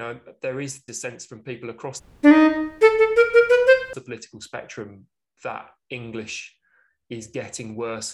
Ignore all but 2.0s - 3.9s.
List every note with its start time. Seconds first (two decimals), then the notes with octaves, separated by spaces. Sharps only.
2.23 D4
2.31 D#4
2.81 A4
2.98 A4
3.16 A#4
3.34 A#4
3.50 B4
3.67 C5